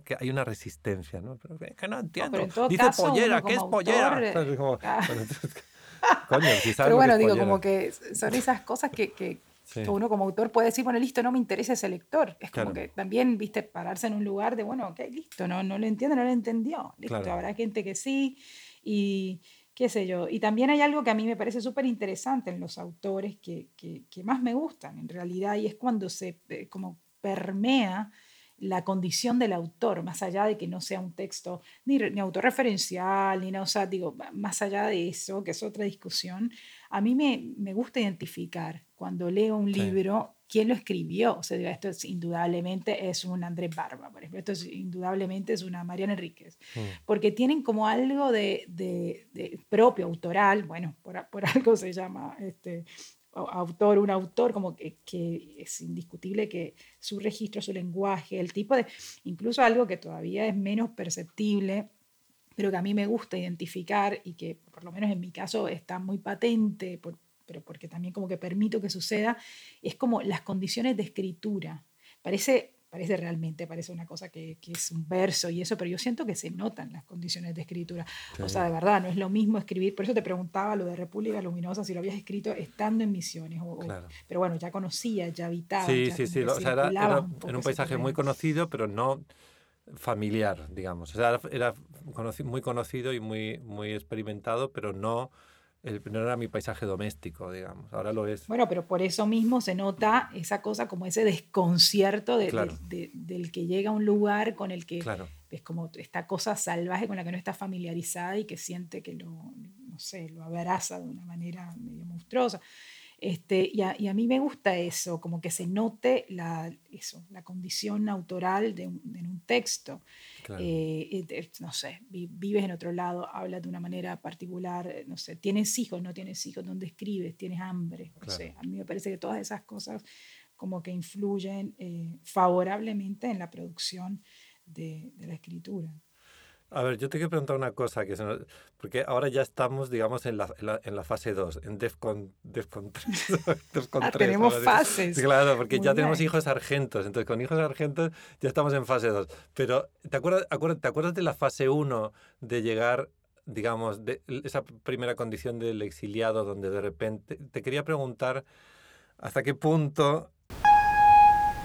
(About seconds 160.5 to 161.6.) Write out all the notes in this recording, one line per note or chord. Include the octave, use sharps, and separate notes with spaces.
G#5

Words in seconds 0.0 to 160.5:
que hay una resistencia. ¿no? Pero que no entiendo. Dice pollera, ¿qué es pollera? coño, si Pero bueno, digo, como que son esas cosas que, que, uno como autor puede decir, bueno, listo, no me interesa ese lector. Es como que también, viste, pararse en un lugar de, bueno, ok, listo, no, no lo entiende, no lo entendió. Listo, habrá gente que sí. Y qué sé yo. Y también hay algo que a mí me parece súper interesante en los autores que, que, que, más me gustan en realidad y es cuando se eh, como permea la condición del autor, más allá de que no sea un texto ni, ni autorreferencial, ni no, o sea, digo, más allá de eso, que es otra discusión, a mí me, me gusta identificar cuando leo un libro quién lo escribió. O sea, esto es, indudablemente es un Andrés Barba, por ejemplo, esto es, indudablemente es una Mariana Enríquez, mm. porque tienen como algo de, de, propio, autoral, bueno, por, por, algo se llama este, autor, un autor, como que, que, es indiscutible que su registro, su lenguaje, el tipo de, incluso algo que todavía es menos perceptible, pero que a mí me gusta identificar y que por lo menos en mi caso está muy patente por, pero porque también como que permito que suceda, es como las condiciones de escritura. Parece, parece realmente, parece una cosa que, que, es un verso y eso, pero yo siento que se notan las condiciones de escritura. O sea, de verdad, no es lo mismo escribir, por eso te preguntaba lo de República Luminosa, si lo habías escrito estando en Misiones. pero bueno, ya conocía, ya habitaba. Sí, sí, sí, o sea, era, un, un paisaje muy conocido, pero no familiar, digamos. O sea, era muy conocido y muy, muy experimentado, pero no no era mi paisaje doméstico, digamos, ahora lo es. Bueno, pero por eso mismo se nota esa cosa como ese desconcierto del que llega a un lugar con el que es como esta cosa salvaje con la que no está familiarizada y que siente que lo, no sé, lo abraza de una manera medio monstruosa. Este, y, a, y, a, mí me gusta eso, como que se note la, eso, la condición autoral de un, en un texto. Eh, no sé, vives en otro lado, hablas de una manera particular, no sé, tienes hijos, no tienes hijos, ¿dónde escribes? ¿Tienes hambre? O sea, a mí me parece que todas esas cosas como que influyen eh, favorablemente en la producción de, de la escritura. A ver, yo te quiero preguntar una cosa, que porque ahora ya estamos, digamos, en la, en la, fase 2, en DEFCON, DEFCON 3. DEFCON 3 ah, tenemos fases. Claro, porque ya tenemos hijos argentos, entonces con hijos argentos ya estamos en fase 2. Pero, ¿te acuerdas, ¿te acuerdas de la fase 1 de llegar, digamos, de esa primera condición del exiliado, donde de repente, te quería preguntar hasta qué punto...